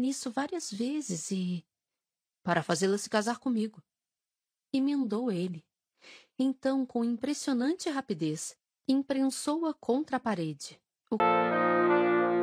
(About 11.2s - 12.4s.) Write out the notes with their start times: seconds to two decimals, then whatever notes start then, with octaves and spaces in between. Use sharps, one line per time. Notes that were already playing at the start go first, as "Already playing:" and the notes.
Already playing: A#2 F3 A4
11.51 D#4
11.88 D4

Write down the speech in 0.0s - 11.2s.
nisso várias vezes e. Para fazê-la se casar comigo. Emendou ele. Então, com impressionante rapidez, imprensou-a contra a parede, o